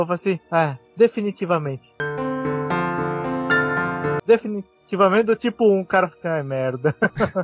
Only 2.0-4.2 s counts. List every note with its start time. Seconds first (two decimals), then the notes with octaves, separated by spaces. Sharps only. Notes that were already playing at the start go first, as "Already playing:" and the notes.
Already playing: D3 G6
2.18 C4
2.45 D3
2.70 F3
2.98 D3
3.24 C4
3.50 D3 F6 A6
3.77 F3
4.04 D3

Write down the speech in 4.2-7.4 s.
Definitivamente do tipo um cara assim, ai merda.